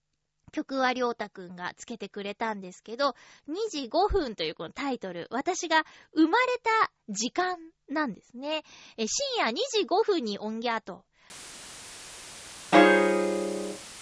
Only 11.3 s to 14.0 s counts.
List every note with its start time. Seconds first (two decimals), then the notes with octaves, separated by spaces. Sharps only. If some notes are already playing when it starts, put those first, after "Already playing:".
12.72 G3 D#4 F4 G#4 C5 C#5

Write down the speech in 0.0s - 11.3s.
曲はりょうたくんがつけてくれたんですけど、2時5分というこのタイトル、私が生まれた時間なんですね。え深夜2時5分に音ギャーと、